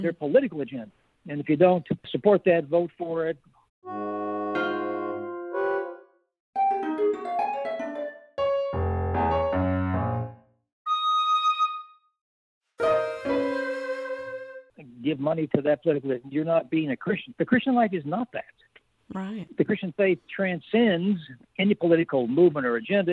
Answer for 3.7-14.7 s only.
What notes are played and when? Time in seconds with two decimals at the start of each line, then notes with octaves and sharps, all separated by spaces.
3.85 G#2 F#4
4.55 F4 C5
5.53 G4 B4 C#5
6.56 G5
6.71 G4
6.83 D#4
6.98 G#4
7.13 F#4
7.25 F5
7.39 G#5
7.53 C#5
7.65 E5
7.79 D4
7.95 D5
8.38 C#5
8.73 F1
9.14 E2
9.31 C#5
9.53 F#2
9.93 A#1
10.86 D#6
12.80 A#4 C5 D#5
13.25 C#4 B4